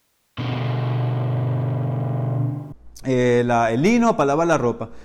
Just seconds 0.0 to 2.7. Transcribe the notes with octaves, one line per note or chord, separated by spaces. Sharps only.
B2 D3